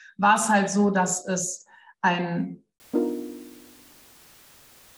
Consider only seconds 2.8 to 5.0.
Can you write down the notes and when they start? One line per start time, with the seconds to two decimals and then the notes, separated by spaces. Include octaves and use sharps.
2.94 B3 D4 D#4 F4 A#4